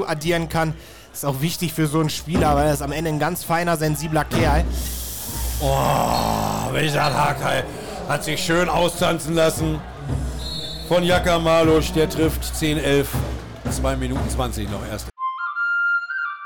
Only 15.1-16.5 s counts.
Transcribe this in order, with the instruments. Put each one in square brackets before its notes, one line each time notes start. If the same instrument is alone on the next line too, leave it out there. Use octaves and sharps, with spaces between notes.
[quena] C6
F6
D6
F6
G6
F6
D6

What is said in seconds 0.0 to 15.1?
addieren kann. Ist auch wichtig für so einen Spieler, weil er ist am Ende ein ganz feiner, sensibler Kerl. Oh, Richard Hakai hat sich schön austanzen lassen. Von Jaka Malusch, der trifft 10-11. 2 Minuten 20 noch erst.